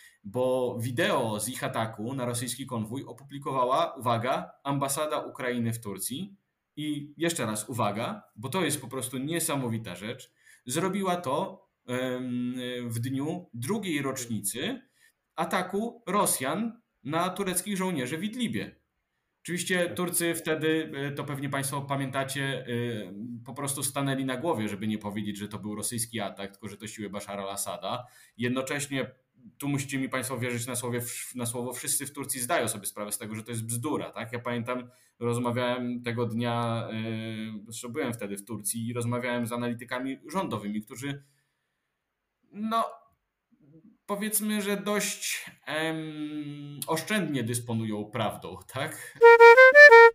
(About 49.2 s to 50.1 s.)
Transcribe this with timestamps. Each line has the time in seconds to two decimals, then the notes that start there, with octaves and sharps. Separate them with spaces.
49.22 A#4
49.39 A#4
49.56 C5
49.73 D5
49.90 A#4